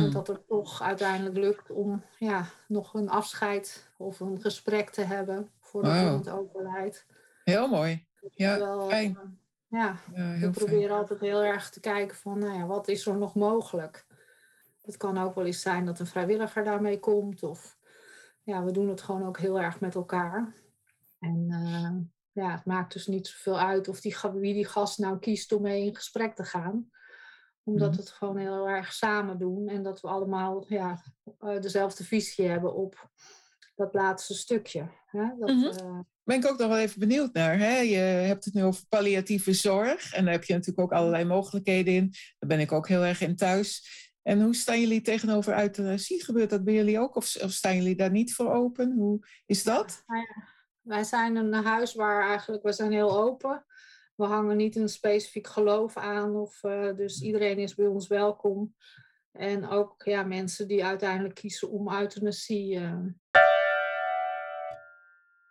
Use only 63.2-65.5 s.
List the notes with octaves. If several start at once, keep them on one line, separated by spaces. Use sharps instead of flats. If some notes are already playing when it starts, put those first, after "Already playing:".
D5 E5 F#5 F6 G6 A6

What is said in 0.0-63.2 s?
En dat het toch uiteindelijk lukt om ja, nog een afscheid of een gesprek te hebben voordat wow. iemand overlijdt. Heel mooi. Ja, wel, fijn. Ja, ja we proberen altijd heel erg te kijken van, nou ja, wat is er nog mogelijk? Het kan ook wel eens zijn dat een vrijwilliger daarmee komt. Of ja, we doen het gewoon ook heel erg met elkaar. En uh, ja, het maakt dus niet zoveel uit of die, wie die gast nou kiest om mee in gesprek te gaan omdat mhm. we het gewoon heel erg samen doen. En dat we allemaal ja, eh, dezelfde visie hebben op dat laatste stukje. Hè? Dat, mm -hmm. Ben ik ook nog wel even benieuwd naar. Je hebt het nu over palliatieve zorg. En daar heb je natuurlijk ook allerlei mogelijkheden in. Daar ben ik ook heel erg in thuis. En hoe staan jullie tegenover euthanasie? Gebeurt dat bij jullie ook? Of, of staan jullie daar niet voor open? Hoe is dat? Nou wij zijn een huis waar eigenlijk, we zijn heel open we hangen niet een specifiek geloof aan. Of, uh, dus iedereen is bij ons welkom. En ook ja, mensen die uiteindelijk kiezen om euthanasie, uh,